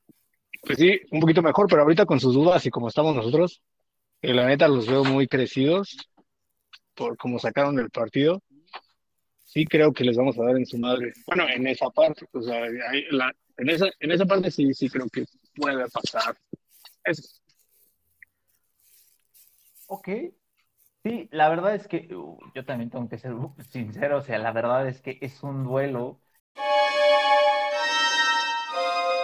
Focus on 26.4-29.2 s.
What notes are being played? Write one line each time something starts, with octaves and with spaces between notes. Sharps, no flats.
D5 G#5 C#6
A#5 E6 G6 A#6
C5 F5 D#6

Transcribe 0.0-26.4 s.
pues sí, un poquito mejor, pero ahorita con sus dudas y como estamos nosotros, eh, la neta los veo muy crecidos por cómo sacaron del partido. Sí creo que les vamos a dar en su madre. Bueno, en esa parte, o sea, ahí la- en esa, en esa parte sí, sí creo que puede pasar. Eso. Ok. Sí, la verdad es que uh, yo también tengo que ser sincero, o sea, la verdad es que es un duelo